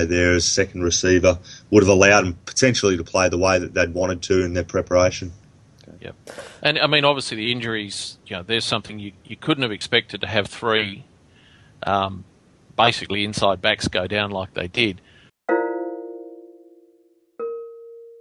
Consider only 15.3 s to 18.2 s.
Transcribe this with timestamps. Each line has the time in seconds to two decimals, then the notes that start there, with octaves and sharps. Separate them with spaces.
15.49 E4 F4 A#4 C5 D5 F5
17.39 A#4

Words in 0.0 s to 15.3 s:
there as second receiver would have allowed him potentially to play the way that they'd wanted to in their preparation. Yep. And I mean, obviously, the injuries, you know, there's something you, you couldn't have expected to have three um, basically inside backs go down like they did.